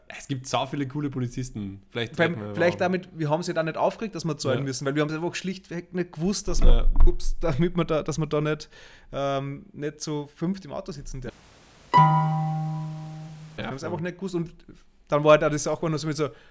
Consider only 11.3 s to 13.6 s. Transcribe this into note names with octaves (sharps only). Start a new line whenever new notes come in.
D#3 B5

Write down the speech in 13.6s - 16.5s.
Ja, wir haben es einfach nicht gewusst und dann war halt auch das auch noch so mit so,